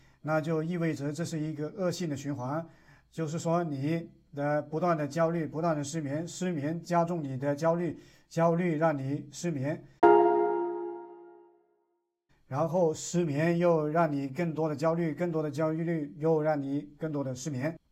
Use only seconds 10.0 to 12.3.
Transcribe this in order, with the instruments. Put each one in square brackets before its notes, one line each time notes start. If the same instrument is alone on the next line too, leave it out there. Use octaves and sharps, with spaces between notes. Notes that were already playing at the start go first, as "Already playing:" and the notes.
[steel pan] F4 G#4 F5 A#5